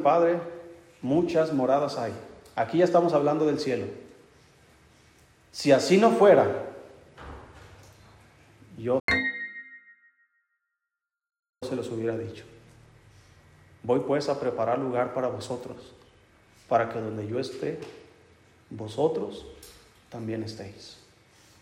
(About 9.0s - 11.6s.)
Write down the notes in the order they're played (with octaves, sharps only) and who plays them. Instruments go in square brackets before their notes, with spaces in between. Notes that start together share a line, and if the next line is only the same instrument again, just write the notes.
[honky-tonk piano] A#6 C7